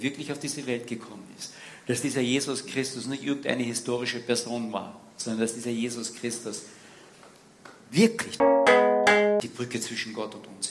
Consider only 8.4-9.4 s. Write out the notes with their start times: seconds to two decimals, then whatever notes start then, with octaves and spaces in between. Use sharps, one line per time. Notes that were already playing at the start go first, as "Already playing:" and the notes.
Already playing: A#3 C#4
8.67 G#3 B3
9.07 G#3